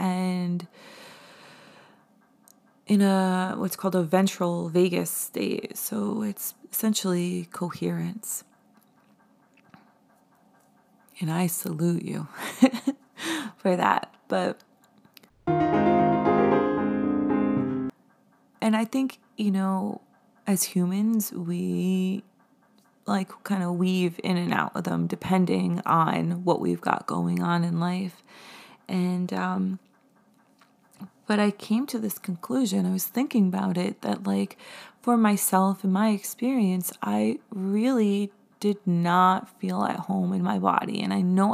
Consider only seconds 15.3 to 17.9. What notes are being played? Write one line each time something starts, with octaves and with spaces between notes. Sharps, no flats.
D#3 F4
D#4
G#3 C4 D#4
F4
D#3 D#4
F4
G#3 C4 F4 G#4
G4 A#4
D3 G#4 C5
G#3 C4
D3
G#3 C4
C3